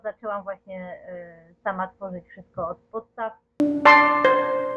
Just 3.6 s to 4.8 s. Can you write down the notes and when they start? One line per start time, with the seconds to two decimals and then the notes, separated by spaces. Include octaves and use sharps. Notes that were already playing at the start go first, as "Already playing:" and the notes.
Already playing: D4
3.85 D5 A5 C6
4.25 C5